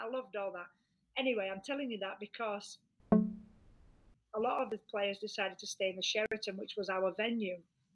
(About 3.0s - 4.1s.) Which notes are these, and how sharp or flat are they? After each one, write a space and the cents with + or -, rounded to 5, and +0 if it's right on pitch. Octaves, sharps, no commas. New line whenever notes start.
F#3 +0 A3 -25